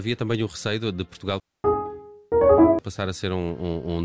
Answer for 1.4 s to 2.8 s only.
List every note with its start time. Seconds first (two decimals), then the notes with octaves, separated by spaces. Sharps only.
1.64 G#4
2.32 A#4
2.41 C#5
2.49 G#4
2.58 E4